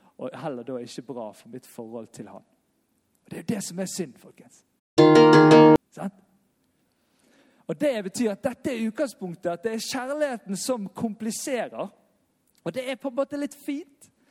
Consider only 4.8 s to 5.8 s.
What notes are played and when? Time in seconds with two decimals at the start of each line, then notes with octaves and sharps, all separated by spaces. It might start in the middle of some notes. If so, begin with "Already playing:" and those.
4.98 D#3 F4
5.15 A#3 A#4
5.33 D#3 G#4
5.51 A#3 D#4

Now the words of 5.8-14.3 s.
Sant? Og Det betyr at dette er utgangspunktet, at det er kjærligheten som kompliserer. Og det er på en måte litt fint